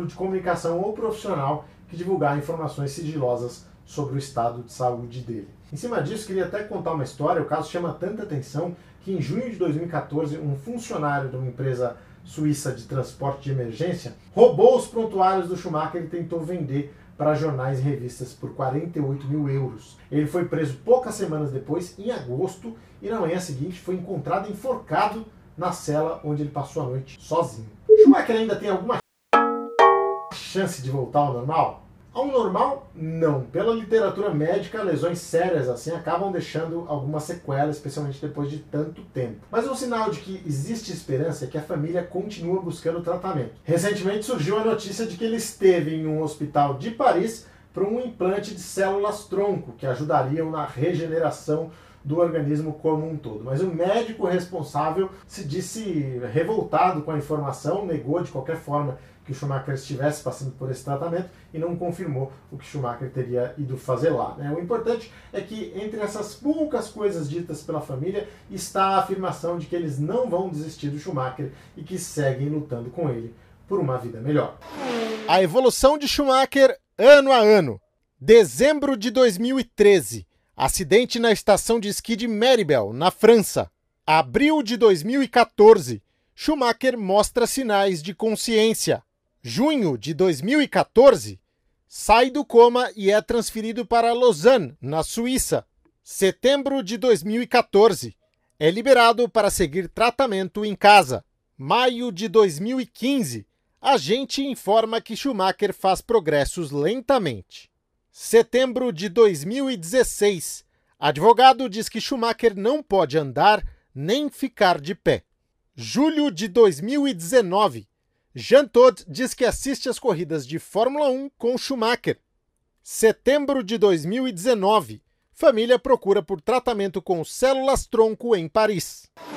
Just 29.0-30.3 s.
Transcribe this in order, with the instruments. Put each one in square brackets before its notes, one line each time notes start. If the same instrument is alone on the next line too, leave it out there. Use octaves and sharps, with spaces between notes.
[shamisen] A#3 C#4 [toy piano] A#4
[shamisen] G4 A#4 [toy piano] E5 G#5 C#6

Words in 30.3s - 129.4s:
chance de voltar ao normal? Ao normal, não. Pela literatura médica, lesões sérias assim acabam deixando alguma sequela, especialmente depois de tanto tempo. Mas um sinal de que existe esperança é que a família continua buscando tratamento. Recentemente surgiu a notícia de que ele esteve em um hospital de Paris para um implante de células tronco que ajudariam na regeneração do organismo como um todo. Mas o médico responsável se disse revoltado com a informação, negou de qualquer forma que Schumacher estivesse passando por esse tratamento e não confirmou o que Schumacher teria ido fazer lá. Né? O importante é que entre essas poucas coisas ditas pela família está a afirmação de que eles não vão desistir do Schumacher e que seguem lutando com ele por uma vida melhor. A evolução de Schumacher ano a ano. Dezembro de 2013. Acidente na estação de esqui de Meribel, na França. Abril de 2014. Schumacher mostra sinais de consciência. Junho de 2014. Sai do coma e é transferido para Lausanne, na Suíça. Setembro de 2014. É liberado para seguir tratamento em casa. Maio de 2015. Agente informa que Schumacher faz progressos lentamente. Setembro de 2016. Advogado diz que Schumacher não pode andar nem ficar de pé. Julho de 2019. Jean Todt diz que assiste às corridas de Fórmula 1 com Schumacher. Setembro de 2019. Família procura por tratamento com células tronco em Paris.